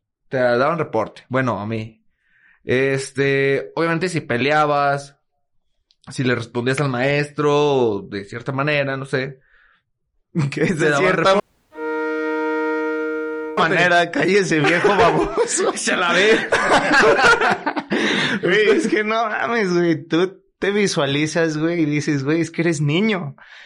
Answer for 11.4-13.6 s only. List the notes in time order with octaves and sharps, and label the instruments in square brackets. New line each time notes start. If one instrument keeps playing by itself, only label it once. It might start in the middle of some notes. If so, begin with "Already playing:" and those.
[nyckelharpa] D#4 A#4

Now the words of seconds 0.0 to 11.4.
te daban reporte. Bueno, a mí. Este, obviamente si peleabas, si le respondías al maestro de cierta manera, no sé. Que de cierta reporte.